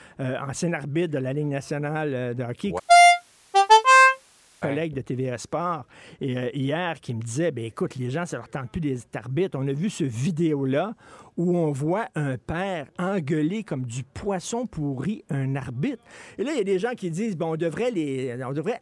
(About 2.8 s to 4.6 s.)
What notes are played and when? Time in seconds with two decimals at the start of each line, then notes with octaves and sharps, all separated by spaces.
2.91 F5
3.55 G4
3.70 A4
3.87 C5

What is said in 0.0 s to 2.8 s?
euh, ancien arbitre de la Ligue nationale euh, de hockey, Ouais.